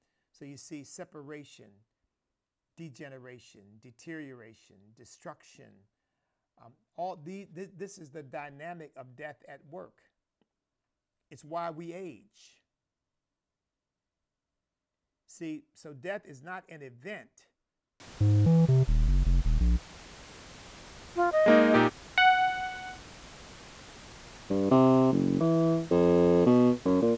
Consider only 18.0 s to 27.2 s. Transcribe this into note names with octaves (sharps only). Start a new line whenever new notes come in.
G#2
E3
C3
D#1
F#1
F1
D#1
A#1
F4
D#5
G#3 A#3 D#4
A#2 D#4 G4
F#5
G2
C3
F#1
E3
F2
B2
F#2
A#2